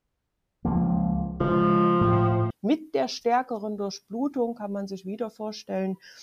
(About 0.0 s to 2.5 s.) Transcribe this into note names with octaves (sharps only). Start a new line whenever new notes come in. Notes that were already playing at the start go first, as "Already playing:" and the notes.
C#2 F3 A#3
C#3 F3 G#3
A2